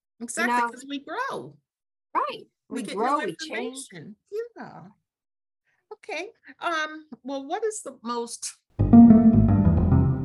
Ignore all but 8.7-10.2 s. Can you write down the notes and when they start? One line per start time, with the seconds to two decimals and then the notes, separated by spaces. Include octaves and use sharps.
8.79 G1
8.93 A#3
9.10 A3
9.33 G#1
9.48 G2
9.65 E2
9.77 F1
9.92 C3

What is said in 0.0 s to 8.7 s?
Exactly, because you know? we grow. Right. We, we grow, we change. Yeah. Okay. Um, well, what is the most